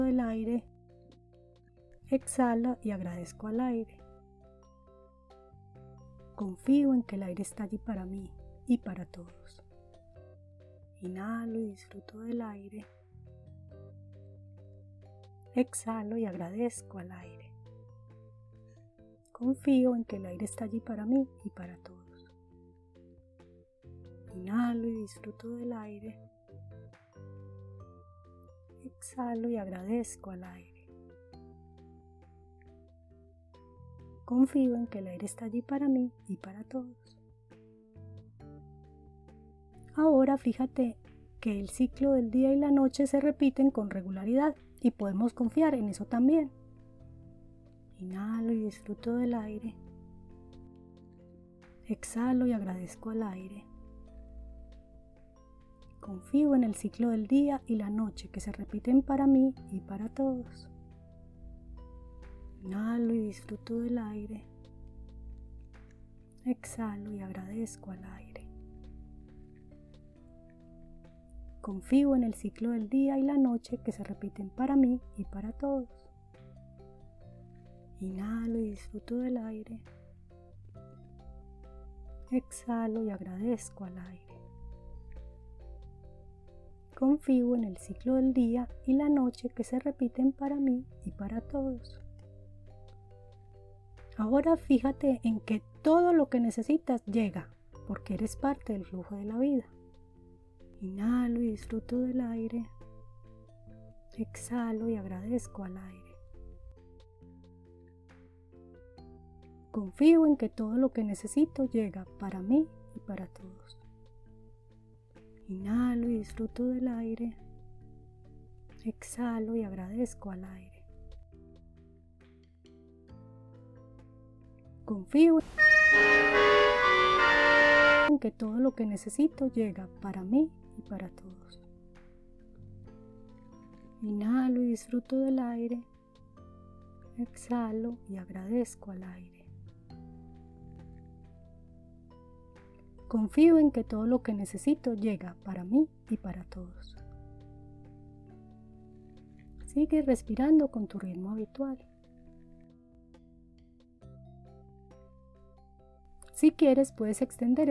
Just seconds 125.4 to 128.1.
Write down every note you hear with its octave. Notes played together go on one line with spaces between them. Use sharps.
D#5
D3 G#3 C4
G#4 B4 D5 C#6
F#3 C6 D6
D4 A#4 C5 D5